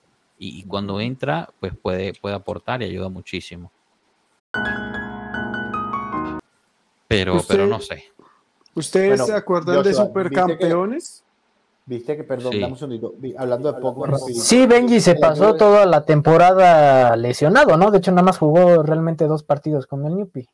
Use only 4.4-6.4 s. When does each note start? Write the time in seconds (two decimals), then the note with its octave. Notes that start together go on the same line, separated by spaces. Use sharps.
4.54 C2 A#2 G#3 F#6
4.65 G#6
4.76 F#6
4.94 G#6
5.34 C2 A#2 G#3 F#6
5.54 F#6
5.74 D#6
5.93 C#6
6.12 D#2 D#3 F#3 C6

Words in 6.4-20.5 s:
Pero, pero no sé. ¿Ustedes se acuerdan de Supercampeones? Viste que, perdón, damos un segundito, hablando de poco rápido. Sí, Benji se pasó toda la temporada lesionado, ¿no? De hecho, nada más jugó realmente dos partidos con el Newpi.